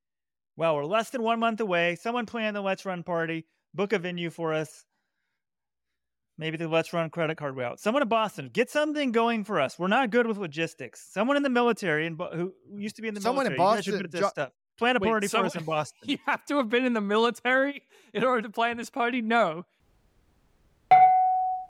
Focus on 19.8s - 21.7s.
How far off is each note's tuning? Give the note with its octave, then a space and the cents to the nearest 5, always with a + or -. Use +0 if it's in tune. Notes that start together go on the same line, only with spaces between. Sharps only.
F#5 +10